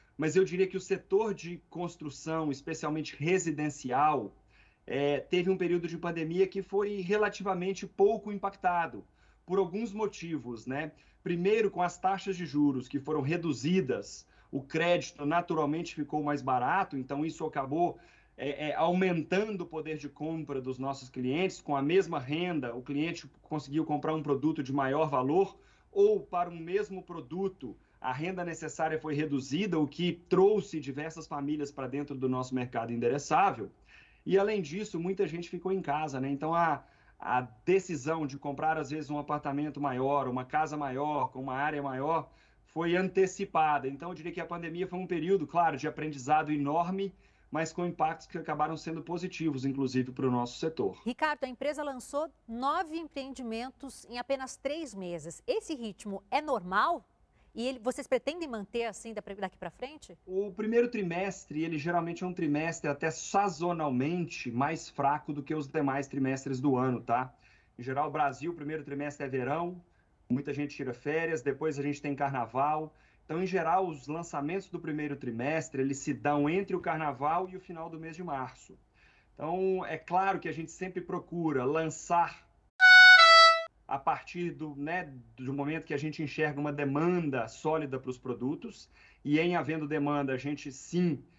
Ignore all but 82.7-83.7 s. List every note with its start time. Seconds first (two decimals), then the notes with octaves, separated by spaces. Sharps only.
82.81 F#5
83.18 E5